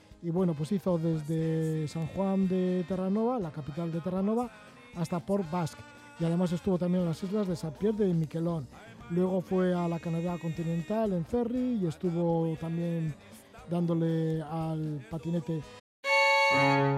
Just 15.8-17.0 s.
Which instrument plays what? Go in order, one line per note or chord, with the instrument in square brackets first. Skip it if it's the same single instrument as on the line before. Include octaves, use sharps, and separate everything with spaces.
[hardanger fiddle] C#5 A5
[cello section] C#3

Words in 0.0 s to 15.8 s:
y bueno, pues hizo desde San Juan de Terranova, la capital de Terranova, hasta Port Basque y además estuvo también en las islas de San Pierre de Miquelón. Luego fue a la Canadá continental en ferry y estuvo también dándole al patinete